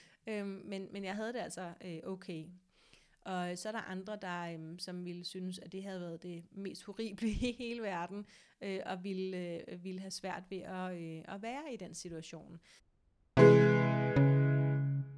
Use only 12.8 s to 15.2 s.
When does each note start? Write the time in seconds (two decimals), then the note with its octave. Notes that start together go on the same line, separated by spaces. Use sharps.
13.37 C3 E3 G#3
14.16 C#3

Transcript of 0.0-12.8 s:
Øhm, men, men jeg havde det altså øh, okay. Og så er der andre, der, øhm, som ville synes, at det havde været det mest horrible i hele verden, øh, og ville, øh, ville have svært ved at, øh, at være i den situation.